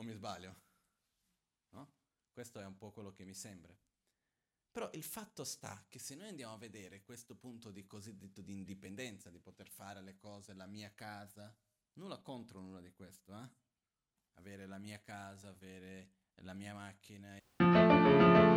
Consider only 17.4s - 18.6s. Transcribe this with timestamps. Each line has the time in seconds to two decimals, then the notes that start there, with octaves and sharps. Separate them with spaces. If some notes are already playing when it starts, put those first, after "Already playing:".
17.60 F3
17.75 A3
17.90 D4
18.05 C#3
18.20 F3
18.35 A3